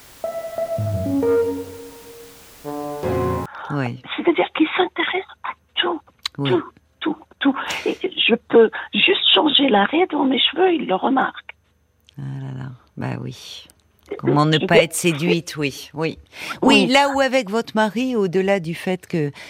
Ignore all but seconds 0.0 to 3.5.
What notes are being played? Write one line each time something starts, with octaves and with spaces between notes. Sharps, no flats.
E5
E5
G#2
F#2
C#4
A#4
D3
F2 A#2 C#3 F#4